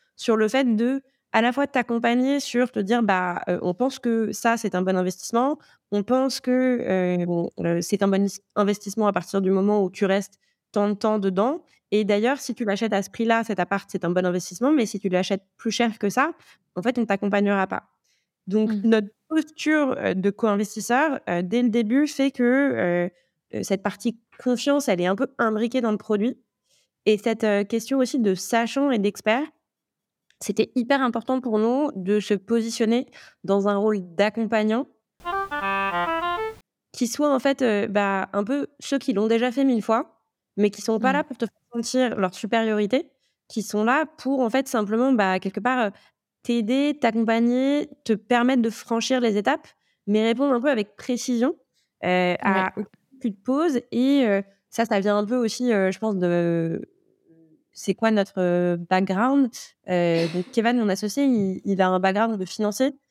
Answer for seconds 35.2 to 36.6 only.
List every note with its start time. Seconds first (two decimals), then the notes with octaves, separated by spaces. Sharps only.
35.25 F4
35.32 G4
35.51 D4
35.62 G3
35.91 F3
36.07 E4
36.22 F4
36.37 A4